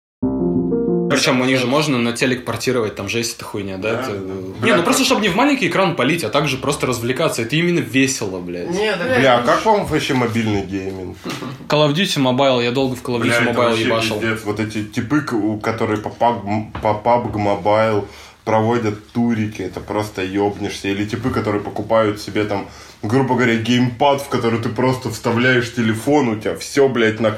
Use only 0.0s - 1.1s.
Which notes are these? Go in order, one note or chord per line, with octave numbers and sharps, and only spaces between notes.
C2
F3
C2
A#3
F3